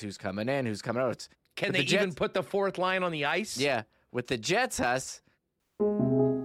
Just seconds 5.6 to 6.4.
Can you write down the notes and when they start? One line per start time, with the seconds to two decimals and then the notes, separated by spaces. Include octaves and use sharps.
5.80 G#3
5.99 C3
6.19 G#4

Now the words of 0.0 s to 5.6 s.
Who's coming in? Who's coming out? It's, Can they the Jets, even put the fourth line on the ice? Yeah, with the Jets, us